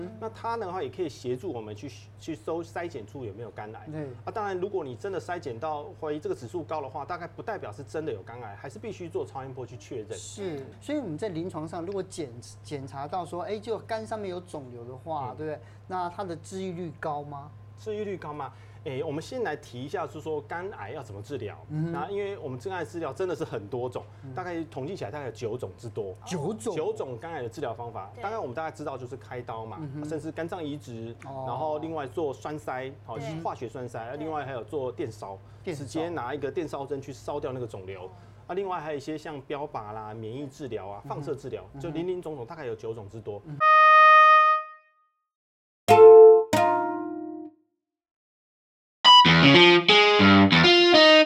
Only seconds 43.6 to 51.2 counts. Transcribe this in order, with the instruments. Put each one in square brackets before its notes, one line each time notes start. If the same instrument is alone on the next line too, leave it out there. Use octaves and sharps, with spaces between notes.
[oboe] D#5
[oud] F4 A4
D#4 F4
[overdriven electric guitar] B5
E2
C#3
F3
G#3
G2
E2
F4
D#4